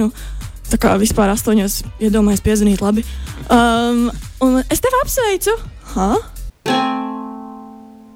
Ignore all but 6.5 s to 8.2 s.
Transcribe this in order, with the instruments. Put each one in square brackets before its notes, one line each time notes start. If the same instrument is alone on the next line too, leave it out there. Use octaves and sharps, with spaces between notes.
[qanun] A3 C4 G#5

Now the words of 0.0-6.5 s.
Nu, tā kā vispār astoņos iedomājos piezvanīt labi. Um, un es tevi apsveicu. Ha?